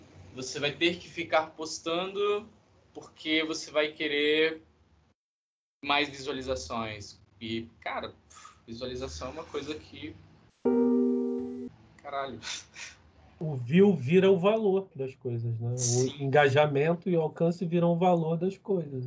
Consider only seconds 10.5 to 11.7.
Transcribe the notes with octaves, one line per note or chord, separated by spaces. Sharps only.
B3 G4 A#4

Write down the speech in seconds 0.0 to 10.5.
você vai ter que ficar postando porque você vai querer mais visualizações. E, cara, visualização é uma coisa que.